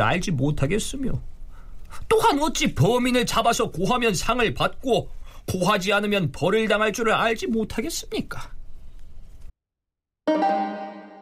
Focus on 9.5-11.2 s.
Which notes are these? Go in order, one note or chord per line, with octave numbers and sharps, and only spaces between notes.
D#4
G3
G4
G#3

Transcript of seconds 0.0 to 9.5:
알지 못하겠으며 또한 어찌 범인을 잡아서 고하면 상을 받고 고하지 않으면 벌을 당할 줄을 알지 못하겠습니까?